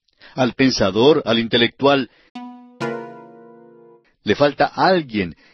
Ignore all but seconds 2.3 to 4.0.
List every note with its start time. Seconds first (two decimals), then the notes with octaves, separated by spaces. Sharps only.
2.35 B3
2.80 C#3 E3 A#3 F4 A#4 B4